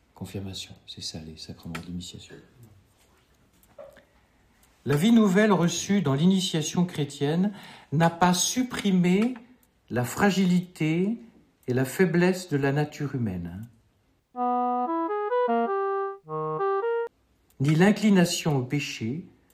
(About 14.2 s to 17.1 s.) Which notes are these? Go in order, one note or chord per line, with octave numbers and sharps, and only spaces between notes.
B3
E4
G#4
B4
A#3
G4
D#3
G4
A#4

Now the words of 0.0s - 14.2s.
confirmation, c'est ça les sacrements de l'initiation. La vie nouvelle reçue dans l'initiation chrétienne n'a pas supprimé la fragilité et la faiblesse de la nature humaine,